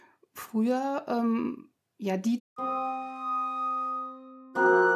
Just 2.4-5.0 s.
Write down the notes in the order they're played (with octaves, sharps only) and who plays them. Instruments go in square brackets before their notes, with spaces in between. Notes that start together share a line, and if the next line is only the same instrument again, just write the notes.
[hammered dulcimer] C4 [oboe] D#6
[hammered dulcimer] F3 A#3 C4 [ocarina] F#4 [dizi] F#6